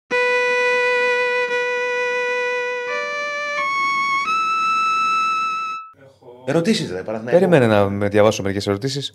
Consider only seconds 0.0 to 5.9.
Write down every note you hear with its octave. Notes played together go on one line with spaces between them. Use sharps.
B4
B4
D5
C#6
E6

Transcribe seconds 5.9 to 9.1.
Ερωτήσεις, δεν Παναθηναϊκό. Περίμενε να με διαβάσω μερικές ερωτήσεις.